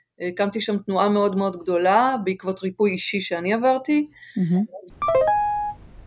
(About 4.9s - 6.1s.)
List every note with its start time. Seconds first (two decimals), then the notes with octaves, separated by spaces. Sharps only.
5.02 D6
5.08 E5
5.15 C5
5.21 D#5
5.28 G#5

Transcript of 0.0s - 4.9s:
הקמתי שם תנועה מאוד מאוד גדולה בעקבות ריפוי אישי שאני עברתי, mm-hmm.